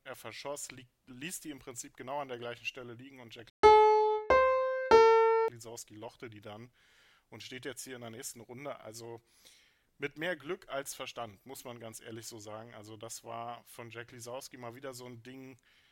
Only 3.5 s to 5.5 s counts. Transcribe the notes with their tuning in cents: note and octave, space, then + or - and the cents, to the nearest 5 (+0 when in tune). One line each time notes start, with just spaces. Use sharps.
A4 -45
C5 -10
A4 +40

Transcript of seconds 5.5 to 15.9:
Lisowski lochte die dann und steht jetzt hier in der nächsten Runde. Also mit mehr Glück als Verstand, muss man ganz ehrlich so sagen. Also das war von Jack Lisowski mal wieder so ein Ding,